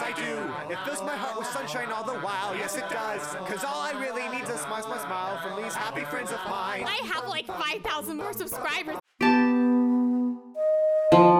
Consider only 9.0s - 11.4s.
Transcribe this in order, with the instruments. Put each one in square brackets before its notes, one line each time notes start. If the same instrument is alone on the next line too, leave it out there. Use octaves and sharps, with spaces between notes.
[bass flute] B3 [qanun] G4 A5
[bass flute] D#5
[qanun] F3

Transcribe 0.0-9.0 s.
I do. It fills my heart with sunshine all the while, yes it does. Cause all I really need is a smile, smile, smile from these happy friends of mine. I have like 5,000 more subscribers